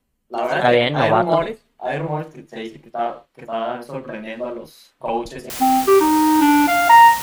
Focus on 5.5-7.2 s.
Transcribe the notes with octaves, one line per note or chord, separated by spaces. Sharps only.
C4
G4
D#4
D4
F5
A#5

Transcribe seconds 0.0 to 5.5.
La verdad Está que bien, hay novato. rumores, hay rumores que se dice que está, que está sorprendiendo a los coaches y